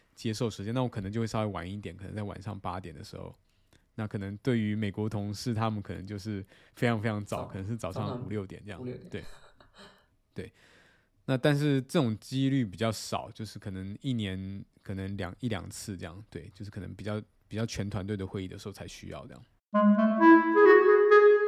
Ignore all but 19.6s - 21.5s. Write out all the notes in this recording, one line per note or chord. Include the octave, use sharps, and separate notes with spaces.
G#3
A3
E4
G#4
F#4
G#4
G#4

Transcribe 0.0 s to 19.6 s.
接受时间。那我可能就会稍微晚一点，可能在晚上八点的时候。那可能对于美国同事，他们可能就是非常非常早，可能是早上五六点这样。对，对。那但是这种几率比较少，就是可能一年可能两一两次这样。对，就是可能比较比较全团队的会议的时候才需要这样。